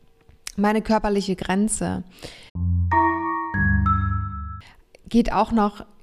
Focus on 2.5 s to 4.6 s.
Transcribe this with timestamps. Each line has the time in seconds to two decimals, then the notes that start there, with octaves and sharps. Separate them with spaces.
2.55 F2
2.91 E4 A#5 C#6 D6 A#6
3.54 D2 G2 G#6
3.86 E6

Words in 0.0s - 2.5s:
meine körperliche Grenze